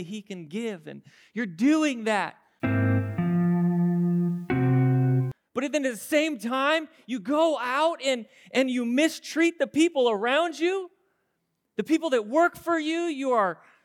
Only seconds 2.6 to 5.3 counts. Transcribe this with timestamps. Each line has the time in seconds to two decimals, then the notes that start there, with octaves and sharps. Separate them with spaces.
2.63 G#2 A#3 C4 E4
3.18 F3
4.50 C3 C4 F#4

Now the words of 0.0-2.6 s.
He can give. And you're doing that.